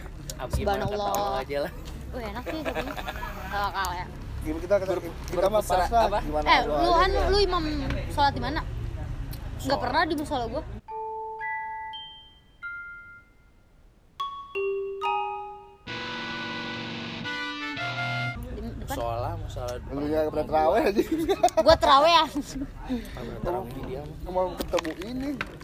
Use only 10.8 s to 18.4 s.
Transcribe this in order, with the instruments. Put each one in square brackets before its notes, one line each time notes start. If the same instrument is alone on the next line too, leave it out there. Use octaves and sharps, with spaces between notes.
[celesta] A4 A5
A5 G#6 B6
G7
F6 C7
[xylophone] C#6
G4
G#5 A#5 D#6
[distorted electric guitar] A#2 E3 [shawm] B4
[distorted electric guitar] D4 [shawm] B4
[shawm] A4
[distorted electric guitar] B2 E5 [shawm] F5
[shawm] F5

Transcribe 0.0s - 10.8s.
Abi Subhanallah. ketawa aja lah Wih, enak sih tapi. Tawakal ya. Kita kita kita, kita mah pasrah apa? gimana Eh, lu lu aja an ya. lu imam sholat di mana? Enggak pernah di musola gua.